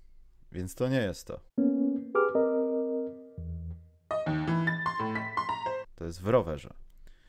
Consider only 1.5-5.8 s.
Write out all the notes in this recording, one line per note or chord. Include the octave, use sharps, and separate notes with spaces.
A#3 B3 C#4
G4 G#4 B4 D6 F6
C4 A#4 D#5
E2
D#5
D#2
E3
A6
C6
A2
B6
C6
A#5
C5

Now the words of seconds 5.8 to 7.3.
To jest w rowerze.